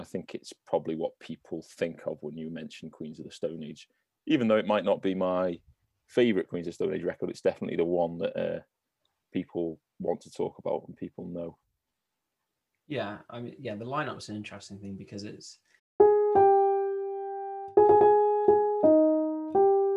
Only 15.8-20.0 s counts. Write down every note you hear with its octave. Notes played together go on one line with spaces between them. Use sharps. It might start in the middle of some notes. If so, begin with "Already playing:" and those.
G#4 G#5
G4 G5
G#4 G#5
G#4 G#5
G#4 G#5
G#4 G#5
D#4 D#5
G4 G5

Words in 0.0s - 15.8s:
I think it's probably what people think of when you mention Queens of the Stone Age, even though it might not be my favorite Queens of the Stone Age record. It's definitely the one that uh, people want to talk about and people know. Yeah, I mean, yeah, the lineup's an interesting thing because it's